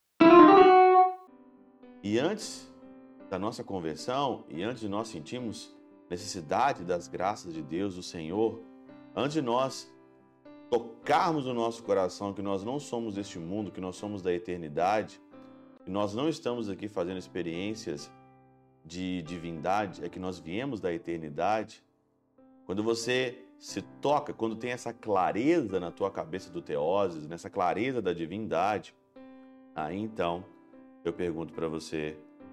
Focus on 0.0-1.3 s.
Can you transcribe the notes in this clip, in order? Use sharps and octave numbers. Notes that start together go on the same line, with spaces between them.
E4
F4
D#4
G4
F#4